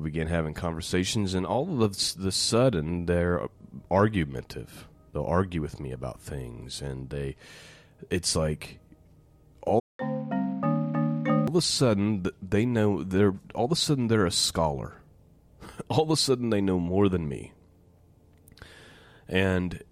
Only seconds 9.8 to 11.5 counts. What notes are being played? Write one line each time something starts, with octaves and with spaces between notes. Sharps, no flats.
D3 A3 C4 C5
G3 C4
D#3 A#3 D4
D#3 A#3 D4
D#3 A3 D4 C5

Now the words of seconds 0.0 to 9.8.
begin having conversations, and all of the sudden they're argumentative. They'll argue with me about things, and they, it's like all